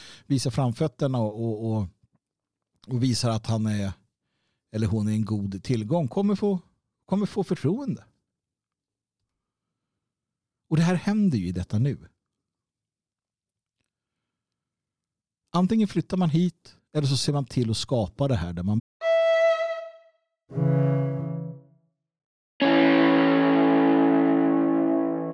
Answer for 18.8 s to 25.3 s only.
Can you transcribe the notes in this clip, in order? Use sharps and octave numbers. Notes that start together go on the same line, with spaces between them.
E5
C#3 E3
E3 C#4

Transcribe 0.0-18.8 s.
visar framfötterna och, och, och, och visar att han är eller hon är en god tillgång kommer få, kommer få förtroende. Och det här händer ju i detta nu. Antingen flyttar man hit eller så ser man till att skapa det här där man